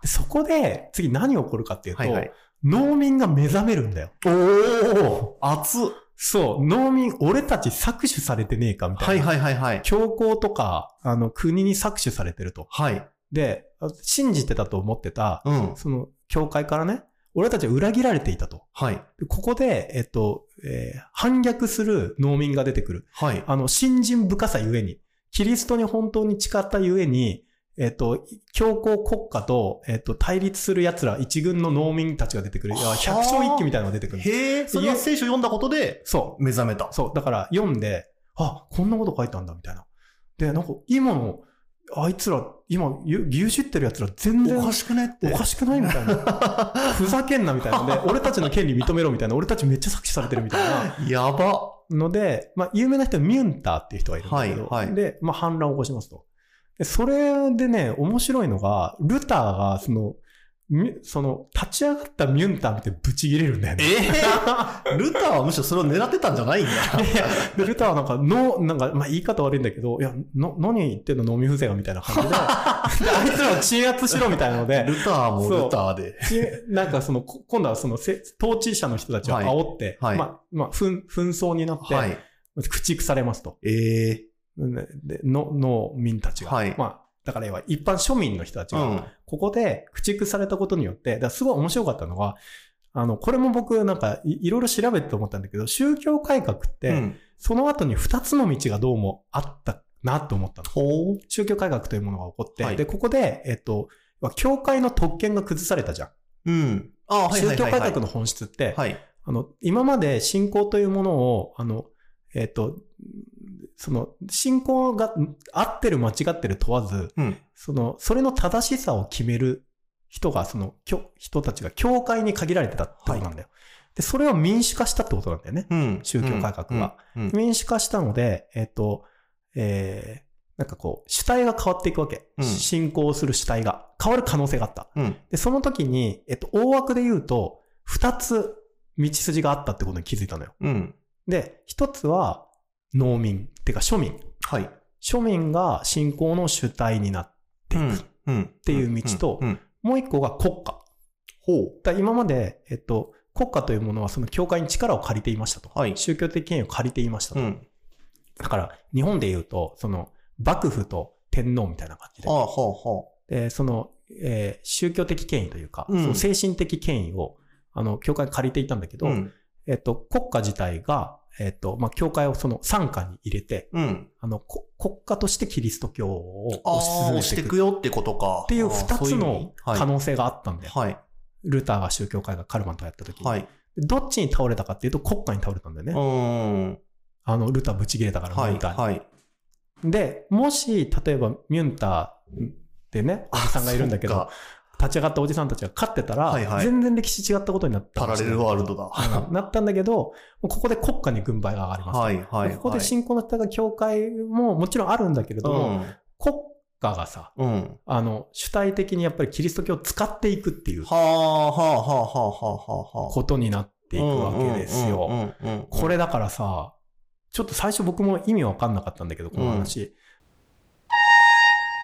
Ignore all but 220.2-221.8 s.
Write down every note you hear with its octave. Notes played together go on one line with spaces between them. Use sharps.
G#5 A#5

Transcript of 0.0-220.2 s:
でそこで、次何起こるかっていうと、はいはい。農民が目覚めるんだよ。おー熱っそう、農民、俺たち搾取されてねえかみたな。はいいはいはいはい。教皇とか、あの、国に搾取されてると。はい。で、信じてたと思ってた、うん。その、教会からね、俺たちは裏切られていたと。はい。でここで、えっと、えー反逆する農民が出てくる。はい。あの、信心深さゆえに、キリストに本当に誓ったゆえに、えっと、強行国家と、えっと、対立する奴ら一軍の農民たちが出てくる。百姓一揆みたいなのが出てくる。へえ、それは聖書読んだことでそ目覚めたう。。そう。だから読んで、あ、こんなこと書いたんだ、みたいな。で、なんか、今の、あいつら、今、ゆ牛耳ってる奴ら全然おかしくねって。おかしくないみたいな。ふざけんなみたいなので、 俺たちの権利認めろみたいな、俺たちめっちゃ搾取されてるみたいなやば。ので、まあ、有名な人はミュンターっていう人がいるんだけど、はいはいで、まあ、反乱を起こしますと。でそれでね、面白いのが、ルターが、その、みその、立ち上がったミュンター見てブチ切れるんだよね。ええ ルターはむしろそれを狙ってたんじゃないんだ。で、ルターはなんか、の、なんか、まあ、言い方悪いんだけど、いや、の、何言ってんの？飲み風情がみたいな感じで、で あいつらを鎮圧しろみたいなので、ルターもルターで。ちなんかその、こ今度はそのせ、統治者の人たちを煽って、はいはいまあ、まあ、紛紛争になって、はい。駆逐されますと。ええで、の、農民たちが。はいまあ、だから要は一般庶民の人たちが、うん。ここで駆逐されたことによって、だすごい面白かったのが、あの、これも僕なんかいいろいろ調べてて思ったんだけど、宗教改革って、うん。その後に二つの道がどうもあったなと思ったの。ほう。宗教改革というものが起こって、はいで、ここで、えっと、教会の特権が崩されたじゃん。うん。あはいはいはい、はい。宗教改革の本質って、はい。あの、今まで信仰というものを、あの、えっ、と、その、信仰が合ってる間違ってる問わず、うん。その、それの正しさを決める人が、その、人たちが教会に限られてたってことなんだよ。で、それを民主化したってことなんだよね。うん。宗教改革が。うん。うん民主化したので、えっ、と、えー、なんかこう、主体が変わっていくわけ。うん信仰する主体が。変わる可能性があった。うん。で、その時に、えっと、大枠で言うと、二つ道筋があったってことに気づいたのよ。うん。で、一つは農民、てか庶民。はい。っ庶民が信仰の主体になっていく。っていう道とうん。もう一個が国家。ほう。だ今まで、えっと、国家というものはその教会に力を借りていましたと。はい宗教的権威を借りていましたと。うん。だから、日本で言うと、その、幕府と天皇みたいな感じであ。あ、ほうほで、その、えー宗教的権威というか、うんその精神的権威を、あの、教会に借りていたんだけう。ど、うん。えっと、国家自体が、えっと、まあ、教会をその参加に入れて、うん。あの、こ国家としてキリスト教を推しああ、進押してていめいくくよってことか。っていう二つの可能性があったんだよ。はい。ルターが宗教改革カルマンとやった時に。はい。でどっちに倒れたかっていうと国家に倒れたんだよね。うーん。あの、ルターブチ切れたから、はい。ミュンターにはい。で、もし、例えばミュンターでね、おじさんがいるんだけど立ち上がったおじさんたちが勝ってたら、はいはい全然歴史違ったことになった。パラレルワールドだ。うんなったんだけど、ここで国家に軍配が上がります。はい、はい。でここで信仰の人が教会ももちろんあるんだけれども、国家がさ、うん。うん。あの、主体的にやっぱりキリスト教を使っていくっていうはあ、はあ、はあ、はあ、はあ、はあ。ことになっていくわけですよ。うんうんうんうん。これだからさ、ちょっと最初僕も意味わかんなかったんだけど、この話。